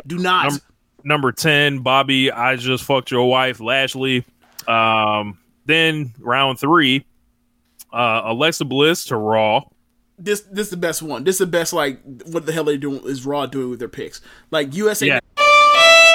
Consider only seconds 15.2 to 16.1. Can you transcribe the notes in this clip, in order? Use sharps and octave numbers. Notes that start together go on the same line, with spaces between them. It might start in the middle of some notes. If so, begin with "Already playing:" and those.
D5
E5